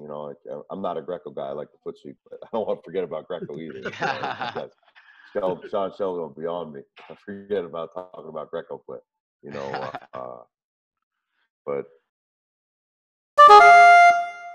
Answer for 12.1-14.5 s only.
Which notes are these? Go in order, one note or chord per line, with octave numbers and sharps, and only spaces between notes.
D5
G#4
F5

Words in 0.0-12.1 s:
You know, like, uh, I'm not a Greco guy. I like the foot sweep, but I don't want to forget about Greco either. So, because Shel- Sean Sheldon will be on me. I forget about talking about Greco, but you know, uh, uh, but